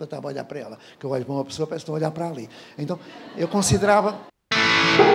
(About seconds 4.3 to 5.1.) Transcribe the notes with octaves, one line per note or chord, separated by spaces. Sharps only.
E3 A3
G#4 A#4 G5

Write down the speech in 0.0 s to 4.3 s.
eu estava a olhar para ela. Que eu olho para uma pessoa, parece que estou a olhar para ali. Então, eu considerava